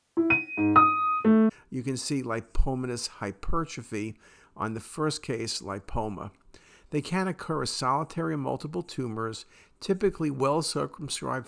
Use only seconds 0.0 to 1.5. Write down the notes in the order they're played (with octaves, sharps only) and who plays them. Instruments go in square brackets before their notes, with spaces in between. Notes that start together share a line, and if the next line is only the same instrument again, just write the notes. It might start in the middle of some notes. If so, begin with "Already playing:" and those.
[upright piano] E4
D#7
G#2
D#6
A3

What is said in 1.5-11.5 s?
You can see lipomatous hypertrophy on the first case, lipoma. They can occur as solitary or multiple tumors, typically well circumscribed